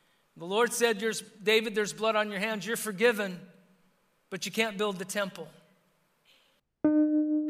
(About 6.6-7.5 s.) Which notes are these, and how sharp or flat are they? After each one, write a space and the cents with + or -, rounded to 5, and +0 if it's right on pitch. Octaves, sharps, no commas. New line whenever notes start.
D#4 -40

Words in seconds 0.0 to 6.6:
The Lord said, David, there's blood on your hands. You're forgiven, but you can't build the temple.